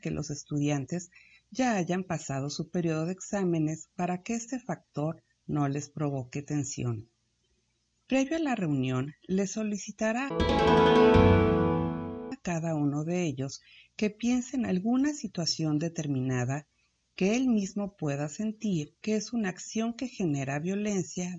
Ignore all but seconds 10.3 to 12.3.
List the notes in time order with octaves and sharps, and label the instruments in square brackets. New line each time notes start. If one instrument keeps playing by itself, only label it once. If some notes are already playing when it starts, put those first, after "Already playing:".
Already playing: [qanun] E3 A3
[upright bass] E2 [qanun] E4
[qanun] C#4
A3
B3
C#4
B3
A3
[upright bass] F#2 [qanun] E3